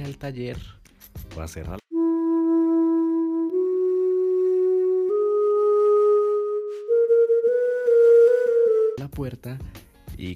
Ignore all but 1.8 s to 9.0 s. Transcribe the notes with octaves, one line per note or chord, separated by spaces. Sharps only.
E4
F#4
G#4
A#4
A#4
A#4
A#4
B4
A#4
B4
A#4
A4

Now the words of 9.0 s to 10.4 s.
la puerta y